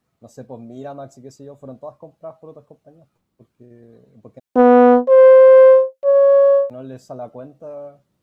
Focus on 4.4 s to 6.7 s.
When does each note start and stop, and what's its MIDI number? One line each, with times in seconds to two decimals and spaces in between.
4.56 4.98 59
5.09 5.84 72
6.05 6.65 73